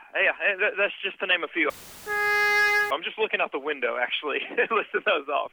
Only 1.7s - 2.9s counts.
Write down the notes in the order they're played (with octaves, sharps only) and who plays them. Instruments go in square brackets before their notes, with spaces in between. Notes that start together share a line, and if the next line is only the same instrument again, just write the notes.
[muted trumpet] G#4